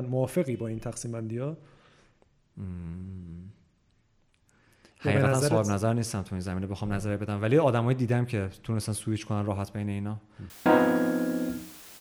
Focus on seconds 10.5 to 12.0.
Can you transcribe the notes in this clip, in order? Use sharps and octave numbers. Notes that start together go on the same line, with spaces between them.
F3 B3 C4 D#4 F6 G#6